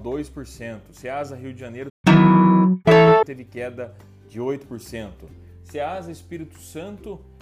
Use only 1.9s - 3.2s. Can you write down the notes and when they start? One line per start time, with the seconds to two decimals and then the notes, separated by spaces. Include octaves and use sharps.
2.07 D#3 E3 F#3 B3
2.87 E3 A4 C#5 E5